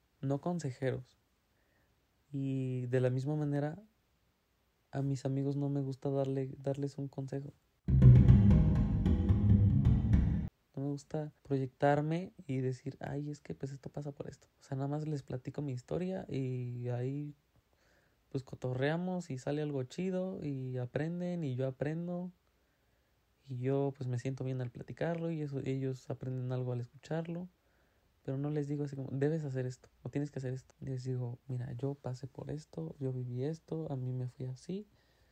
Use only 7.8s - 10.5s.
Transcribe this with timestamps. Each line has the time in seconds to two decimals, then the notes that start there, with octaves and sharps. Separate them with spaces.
7.88 C2
8.02 B1
8.15 G2
8.28 G#2
8.50 D#3
8.75 G#1
9.06 E2
9.29 G#2
9.49 G2
9.70 C#3
9.85 A2
10.13 D#3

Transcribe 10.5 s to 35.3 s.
No me gusta proyectarme y decir, ay, es que pues esto pasa por esto. O sea, nada más les platico mi historia y ahí pues cotorreamos y sale algo chido y aprenden y yo aprendo y yo pues me siento bien al platicarlo y eso, ellos aprenden algo al escucharlo pero no les digo así como debes hacer esto o tienes que hacer esto les digo mira yo pasé por esto yo viví esto a mí me fui así